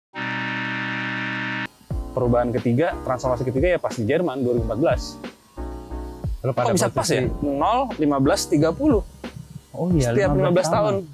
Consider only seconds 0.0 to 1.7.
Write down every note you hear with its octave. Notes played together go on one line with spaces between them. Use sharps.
B2 G3 C4 D#4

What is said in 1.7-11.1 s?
Perubahan ketiga, transformasi ketiga ya pas di Jerman 2014. Lo Kok bisa pas ya? 0, 15, 30. Oh iya, Setiap 15 tahun.